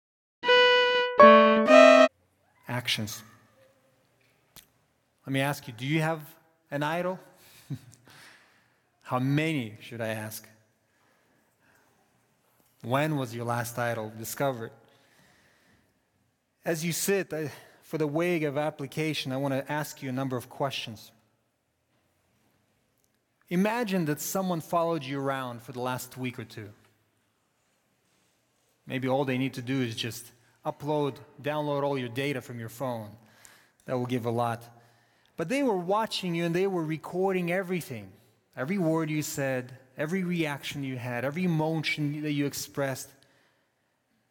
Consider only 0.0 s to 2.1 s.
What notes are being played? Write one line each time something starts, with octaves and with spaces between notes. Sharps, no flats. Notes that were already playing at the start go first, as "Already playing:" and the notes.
B4
A3 D5 C#6
C4 D#5 E5